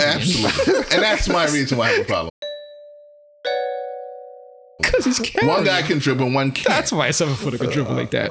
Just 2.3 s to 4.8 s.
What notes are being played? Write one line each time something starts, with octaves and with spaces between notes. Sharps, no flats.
D5
B4 C#5 D5 F#5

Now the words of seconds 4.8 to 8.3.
with it. Because he's carrying. One guy can dribble, one can't. That's why a seven footer could dribble like that.